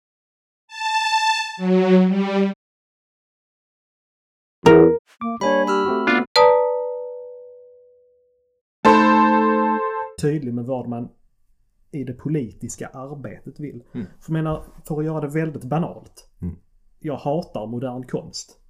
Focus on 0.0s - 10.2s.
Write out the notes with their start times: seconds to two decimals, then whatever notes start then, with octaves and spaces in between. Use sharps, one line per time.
0.68 A5
1.57 F#3
2.07 G3
4.66 E2 A#4
5.21 A#3 D6
5.41 G3 A#3 D4 C#5 G#5 B5
5.67 G4 B5 E6 F6
5.86 A3 C4 F#4
6.07 B3 D4 F4
6.36 B4 D5 A5 A#5 D#6
8.85 A3 D#4 A4 C5 B5